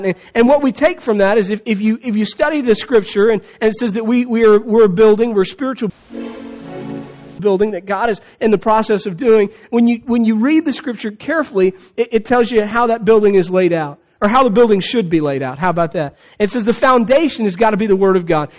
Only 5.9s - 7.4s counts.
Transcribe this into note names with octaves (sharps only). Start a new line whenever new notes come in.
A#3 C#4 E4 A4 C5
C#3 E3 A3 C#4 F#4